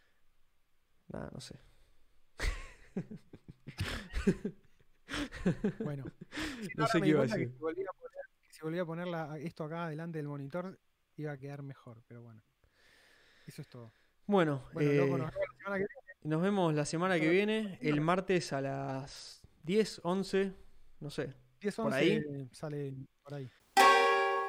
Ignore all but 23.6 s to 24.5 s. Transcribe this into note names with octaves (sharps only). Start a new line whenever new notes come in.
G4 A#4 C#5